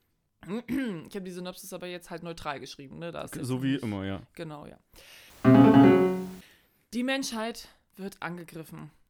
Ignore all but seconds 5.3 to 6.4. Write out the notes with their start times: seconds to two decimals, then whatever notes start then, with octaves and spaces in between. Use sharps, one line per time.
5.45 C3
5.54 C#3
5.64 A3
5.74 C#3
5.84 F#3